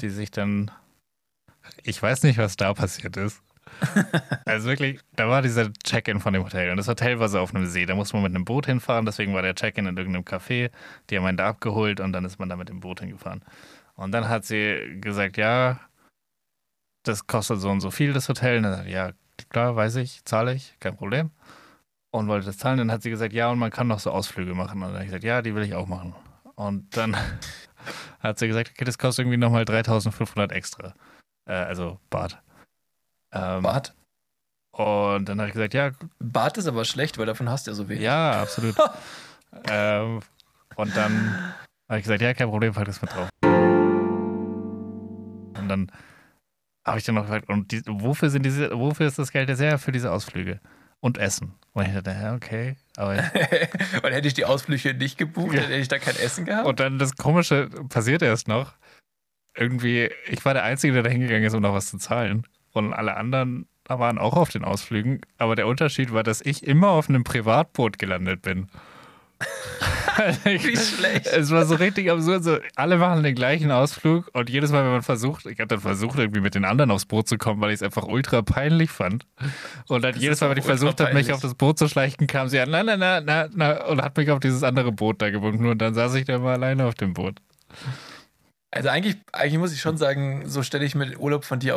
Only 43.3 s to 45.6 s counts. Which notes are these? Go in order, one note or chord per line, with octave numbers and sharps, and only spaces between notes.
G2 F3 A3 A#3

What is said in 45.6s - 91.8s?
Und dann habe ich dann noch gefragt, und die, wofür sind diese, wofür ist das Geld jetzt her? Für diese Ausflüge und Essen. Und ich dachte, ja, okay. Aber weil hätte ich die Ausflüge nicht gebucht, Ja. hätte ich da kein Essen gehabt. Und dann das Komische passiert erst noch. Irgendwie, ich war der Einzige, der da hingegangen ist, um noch was zu zahlen. Und alle anderen waren auch auf den Ausflügen. Aber der Unterschied war, dass ich immer auf einem Privatboot gelandet bin. Wie schlecht. Es war so richtig absurd. So, alle machen den gleichen Ausflug und jedes Mal, wenn man versucht, ich habe dann versucht, irgendwie mit den anderen aufs Boot zu kommen, weil ich es einfach ultra peinlich fand. Und dann Das jedes Mal, wenn ich versucht habe, mich auf das Boot zu schleichen, kam sie an, na, na, na, na, na, und hat mich auf dieses andere Boot da gebunden. Und dann saß ich da mal alleine auf dem Boot. Also eigentlich, eigentlich muss ich schon sagen, so stelle ich mir den Urlaub von dir